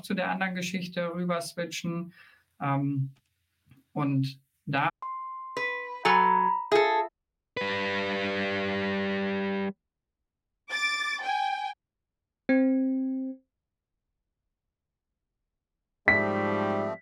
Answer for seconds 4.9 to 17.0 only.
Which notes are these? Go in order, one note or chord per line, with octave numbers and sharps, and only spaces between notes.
C6
B4
F#3 A4 G#5 A#5 B5
F4 G#4 A4 E5
G3 B4
D6 A6
G5 G#5
C4
G#2 F3 G3 A3 C4 B6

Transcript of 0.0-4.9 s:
zu der anderen Geschichte rüber switchen. Ähm, und da